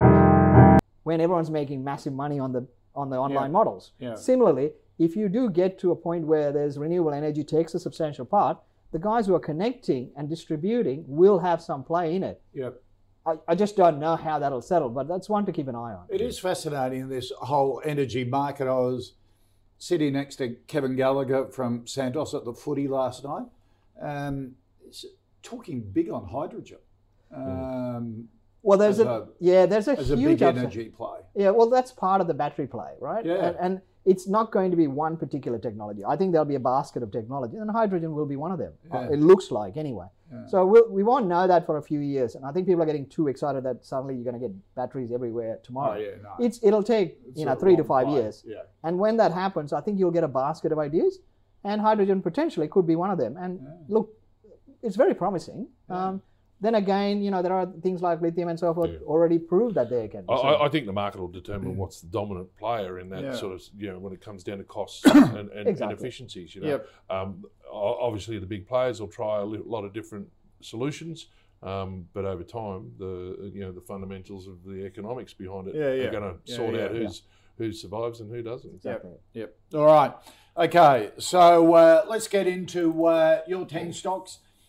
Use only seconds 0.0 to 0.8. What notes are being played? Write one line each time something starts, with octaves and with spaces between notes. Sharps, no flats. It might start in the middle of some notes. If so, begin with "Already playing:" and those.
F2 C3 D#3 G3
F2 C3 D#3 G3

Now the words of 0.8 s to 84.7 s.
when everyone's making massive money on the on the online models. Yeah. Similarly, if you do get to a point where there's renewable energy takes a substantial part, the guys who are connecting and distributing will have some play in it. Yeah. I, I just don't know how that'll settle, but that's one to keep an eye on. It is fascinating, this whole energy market. I was sitting next to Kevin Gallagher from Santos at the footy last night, um, he's talking big on hydrogen um, Well, there's a, a- yeah, there's a a huge big energy play. Yeah, well, that's part of the battery play, right? Yeah. And, and it's not going to be one particular technology. I think there'll be a basket of technology, and hydrogen will be one of them. Uh, Yeah. it looks like, anyway. So we'll, we won't know that for a few years, and I think people are getting too excited that suddenly you're going to get batteries everywhere tomorrow. Oh, yeah, no. It's it'll take you know three to five years. yeah. And when that happens, I think you'll get a basket of ideas, and hydrogen potentially could be one of them. And look, it's very promising. Um, then again, you know, there are things like lithium and so forth already prove that they can. I, So- I- I think the market will determine what's the dominant player in that Yeah. sort of, you know, when it comes down to costs and, and, and efficiencies. You know, Yep. um, obviously the big players will try a lot of different solutions, um, but over time, the you know the fundamentals of the economics behind it Yeah, yeah. are going to Yeah, sort yeah, out who's who survives and who doesn't. Exactly. Yep. All right. Okay. So uh, let's get into uh, your 10 stocks.